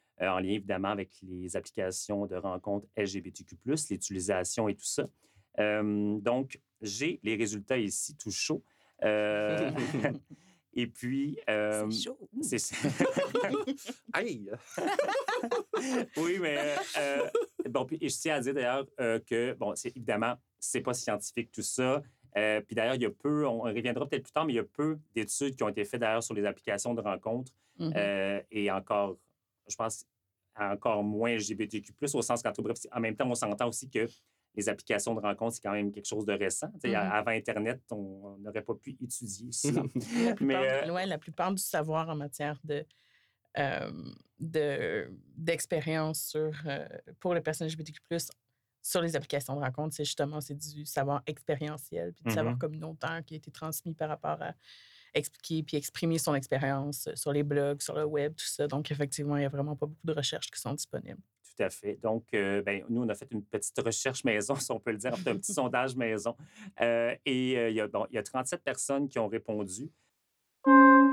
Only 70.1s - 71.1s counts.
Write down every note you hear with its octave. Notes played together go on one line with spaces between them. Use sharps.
C#4 C5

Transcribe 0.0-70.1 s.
en lien évidemment avec les applications de rencontres LGBTQ, l'utilisation et tout ça. Donc, j'ai les résultats ici, tout chaud. Euh, et puis, euh, c'est chaud. Ouh. c'est Aïe! oui, mais euh, euh, bon, puis, et je tiens à dire d'ailleurs euh, que bon, c'est évidemment c'est pas scientifique tout ça. Euh, puis d'ailleurs, il y a peu, on reviendra peut-être plus tard, mais il y a peu d'études qui ont été faites d'ailleurs sur les applications de rencontres Mhm. euh, et encore, je pense, encore moins LGBTQ+, au sens qu'en tout bref, en même temps, on s'entend aussi que les applications de rencontres, c'est quand même quelque chose de récent. Mhm. Avant Internet, on n'aurait pas pu étudier ça. La plupart, Mais, du- ouais, la plupart du savoir en matière de, euh, de, d'expérience sur, euh, pour les personnes LGBTQ+, sur les applications de rencontre, c'est justement c'est du savoir expérientiel, puis du savoir communautaire qui a été transmis par rapport à expliquer puis exprimer son expérience sur les blogs, sur le web, tout ça. Donc, effectivement, il n'y a vraiment pas beaucoup de recherches qui sont disponibles. Tout à fait. Donc, euh, ben, nous, on a fait une petite recherche maison, si on peut le dire, un petit sondage maison. Euh, et euh, il, y a, bon, il y a 37 personnes qui ont répondu.